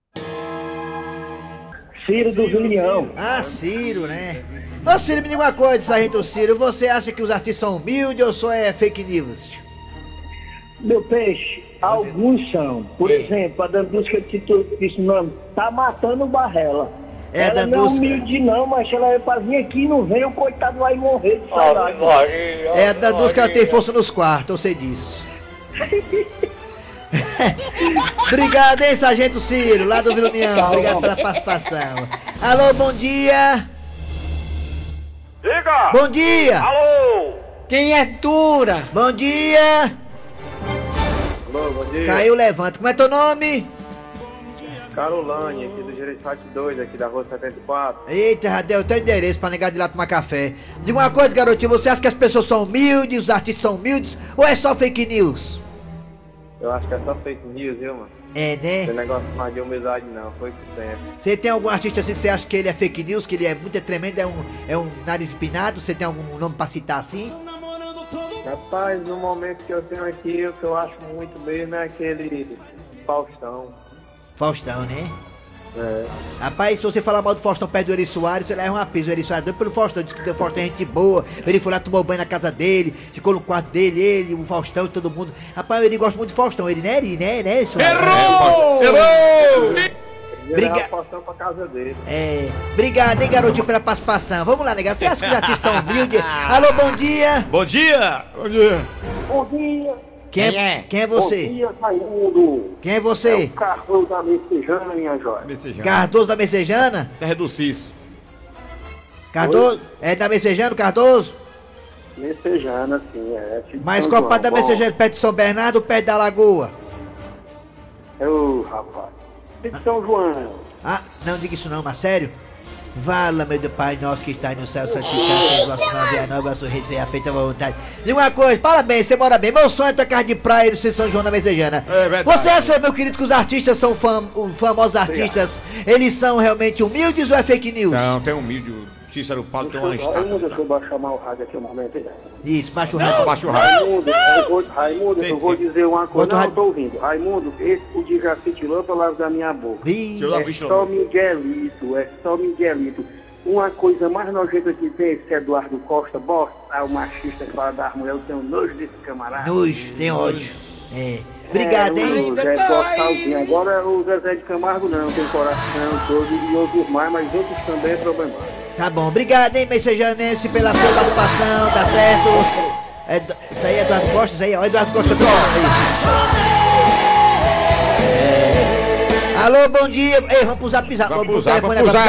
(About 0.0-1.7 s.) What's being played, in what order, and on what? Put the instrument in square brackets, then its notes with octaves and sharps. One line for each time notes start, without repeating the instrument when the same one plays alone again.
[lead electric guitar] E2 [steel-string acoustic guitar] D#3 [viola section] E4 G#5 C6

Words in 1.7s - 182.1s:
Ciro do Julião. Ah, Ciro, né? Ô Ciro, me diga uma coisa, Sargento Ciro, você acha que os artistas são humildes ou só é fake news? Meu peixe, alguns são. Por É. exemplo, a Dandusca que tu disse o nome, tá matando o Barrela. É, a ela não é Dandusca. humilde não, mas ela é pra vir aqui e não vem, o coitado vai morrer de saudade. É, a Dandus que ela tem força nos quartos, eu sei disso. Obrigado, hein, Sargento Ciro, lá do Vila União. Obrigado pela participação. Alô, bom dia. Diga! Bom dia. Alô! Quem é Tura? Bom dia. Alô, bom dia. Caiu, levanta. Como é teu nome? Carolane, aqui do Gereissati 2, aqui da rua 74. Eita, Radel, teu endereço pra negar de lá tomar café. Diga uma coisa, garotinho, você acha que as pessoas são humildes, os artistas são humildes, ou é só fake news? Eu acho que é só fake news, viu, mano? É, Tem né? negócio mais de humildade não, foi com tempo. Você tem algum artista assim que você acha que ele é fake news, que ele é muito tremendo, é um, é um nariz empinado? Você tem algum nome pra citar assim? Rapaz, no momento que eu tenho aqui, o que eu acho muito mesmo é aquele Faustão. Faustão, né? É. Rapaz, se você falar mal do Faustão perto do Eri Soares, você leva uma pisa. O Eri Soares é doido pelo Faustão, disse que o Faustão é gente boa. Ele foi lá, tomou banho na casa dele, ficou no quarto dele, ele, o Faustão e todo mundo. Rapaz, ele gosta muito do Faustão, ele, né, Eri, né, né, Soares? Errou! Ia Briga- o pra casa dele. É, obrigado, hein, garotinho, pela participação. Vamos lá, nega. Você acha que os artistas são humildes? Alô, bom dia. Bom dia. Bom dia. Bom dia. Quem, Quem é? Quem é você? Bom dia, Raimundo. Quem é É você? o Carlos da Messejana, minha joia. Messejana. Cardoso da Messejana? Terra do Cis. Cardoso? É da Messejana, Cardoso? Messejana, sim, é. De Mas qual parte da Messejana? Perto de São Bernardo ou perto da Lagoa? Ô, rapaz. De São João. Ah, não diga isso não, mas sério? Vala, meu Deus, Pai nosso que está no céu, santificado seja o vosso nome, a nós, vosso reino, seja feita a vontade. Diga uma coisa, parabéns, você mora bem. Meu sonho é casa de praia no São João da Messejana. É. Você acha, meu querido, que os artistas são fam os famosos artistas, eles são realmente humildes ou é fake news? Não, tem um mídio. Cícero Paulo tem uma Raimundo, deixa estátua. eu baixar mais o rádio aqui um momento aí. Isso, baixa o rádio. Baixa o raio. Raimundo, eu vou, Raimundo, Tem- eu vou dizer uma coisa. Outro Não, eu rádio. tô ouvindo. Raimundo, esse o de Jaci tirou a palavra da minha boca. Ih, É só Miguelito, é só Miguelito. Uma coisa mais nojenta que tem esse Eduardo Costa, bosta, ah, o machista que fala das mulheres, eu tenho nojo desse camarada. nojo, tem ódio. É. Obrigado, é, hein? O Zé Gostalzinho. Agora o Zezé de Camargo não, tem coração todo e outros mais, mas outros também é problemático. Tá bom, obrigado, hein, Messejanense, pela sua participação, tá certo? É, isso aí é Eduardo Costa, isso aí, ó, Eduardo Costa. É. Alô, bom dia. Ei, vamos pro zap zap. Vamos Vamos pro zap, telefone agora.